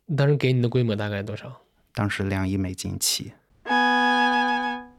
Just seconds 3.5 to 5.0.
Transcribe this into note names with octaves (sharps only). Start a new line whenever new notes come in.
B3 G#5